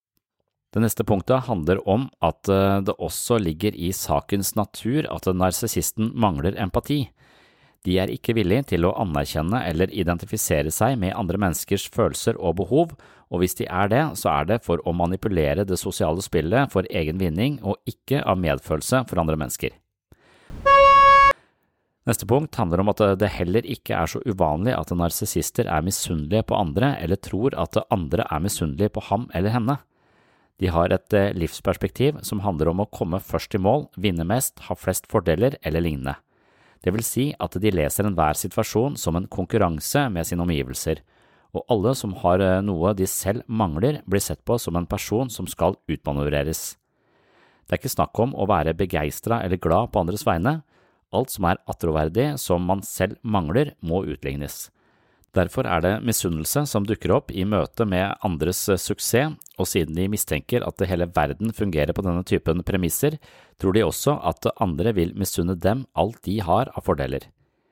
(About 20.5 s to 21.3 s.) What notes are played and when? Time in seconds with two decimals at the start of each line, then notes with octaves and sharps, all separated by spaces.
20.66 C#5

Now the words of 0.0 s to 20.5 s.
Det neste punktet handler om at eh, det også ligger i sakens natur at narsissisten mangler empati. De er ikke villige til å anerkjenne eller identifisere seg med andre menneskers følelser og behov, og hvis de er det, så er det for å manipulere det sosiale spillet for egen vinning og ikke av medfølelse for andre mennesker.